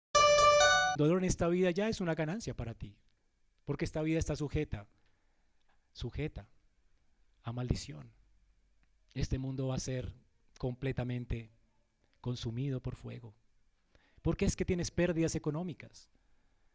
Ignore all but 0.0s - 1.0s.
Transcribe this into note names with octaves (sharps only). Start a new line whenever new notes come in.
D5
D5
F#5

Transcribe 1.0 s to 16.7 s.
dolor en esta vida ya es una ganancia para ti, porque esta vida está sujeta sujeta a maldición. Este mundo va a ser completamente consumido por fuego. ¿Por qué es que tienes pérdidas económicas?